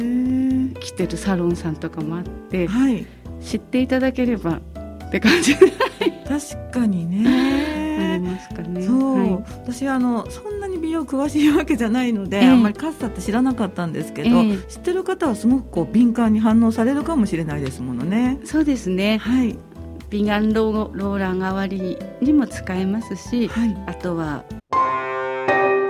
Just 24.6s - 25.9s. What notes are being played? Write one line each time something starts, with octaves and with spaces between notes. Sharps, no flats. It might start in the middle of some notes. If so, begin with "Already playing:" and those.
C3 C6
G4 D5 A#6 D#7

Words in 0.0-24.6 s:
来てるサロンさんとかもあって、はい、知っていただければって感じ確かにねありますかね。そう、はい、私あのそんなに美容詳しいわけじゃないので、えー、あんまりカッサって知らなかったんですけど、えー、知ってる方はすごくこう敏感に反応されるかもしれないですものね。そうですね。はい。美顔ローラー代わりにも使えますし、はい、あとは